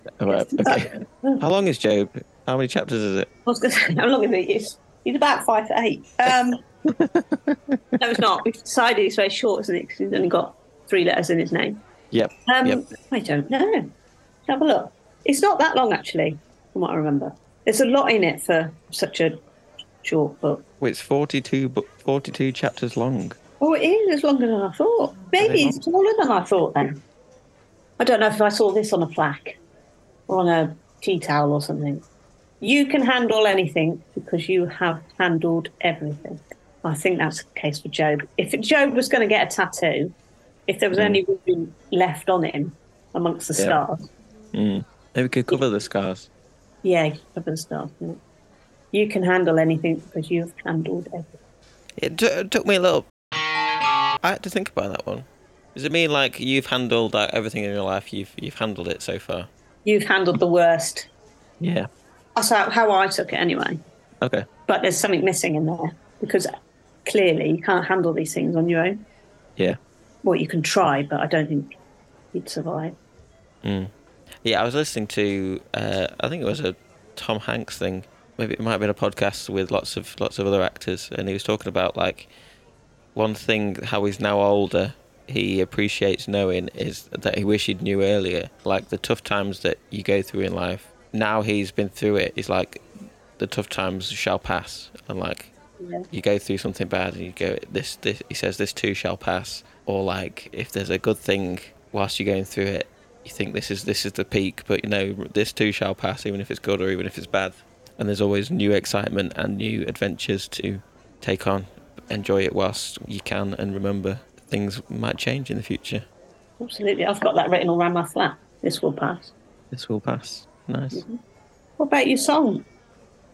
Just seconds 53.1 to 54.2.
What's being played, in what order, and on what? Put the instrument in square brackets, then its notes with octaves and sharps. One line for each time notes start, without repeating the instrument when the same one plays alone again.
[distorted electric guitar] D#3 [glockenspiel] C#6 B6 D7
[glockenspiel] A5
G#6
[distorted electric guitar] C#3 C#4 [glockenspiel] A5 D6 E6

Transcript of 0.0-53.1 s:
All right. Okay. How long is Job? How many chapters is it? I was going to say, how long is? He's, he's about five to eight. Um, no, it's not. We've decided he's very short, isn't it? Because he's only got three letters in his name. Yep. Um, Yep. I don't know. Have a look. It's not that long, actually, from what I remember. There's a lot in it for such a short book. Well, it's 42, bu- 42 chapters long. Oh, it is. It's longer than I thought. Maybe it's taller than I thought then. I don't know if I saw this on a plaque or on a tea towel or something. You can handle anything because you have handled everything. I think that's the case for Job. If Job was going to get a tattoo, if there was Mm. any room left on him amongst the Yeah. stars, Mm. Maybe we could cover the scars. yeah, cover the stars. You can handle anything because you've handled everything. It, t- took me a little.